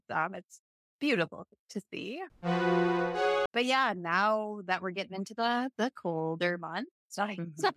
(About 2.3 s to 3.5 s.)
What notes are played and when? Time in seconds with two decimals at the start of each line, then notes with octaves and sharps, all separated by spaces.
2.42 F3 F#4 B4
3.14 G#4 C#5 F#5